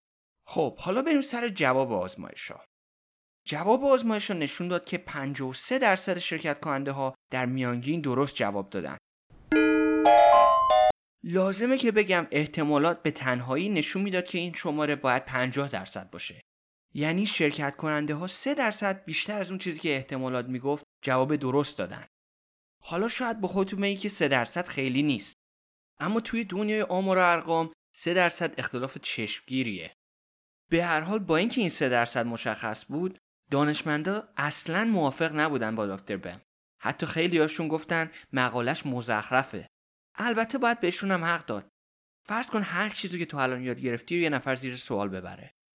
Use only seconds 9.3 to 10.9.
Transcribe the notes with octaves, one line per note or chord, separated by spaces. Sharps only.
D#4 A4
D5 F5 G#5
E5
C6
D#5 F#5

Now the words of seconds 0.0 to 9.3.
خب حالا بریم سر جواب آزمایش جواب آزمایش نشون داد که 53 درصد شرکت کننده ها در میانگین درست جواب دادن.